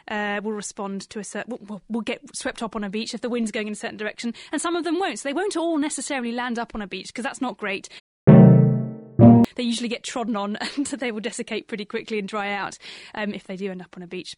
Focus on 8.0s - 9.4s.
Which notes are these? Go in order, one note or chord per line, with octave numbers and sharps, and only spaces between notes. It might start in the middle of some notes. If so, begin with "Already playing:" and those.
C3 D#3 F#3 A3
A#2 G3 A#3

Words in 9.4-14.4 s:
They usually get trodden on and they will desiccate pretty quickly and dry out um, if they do end up on a beach.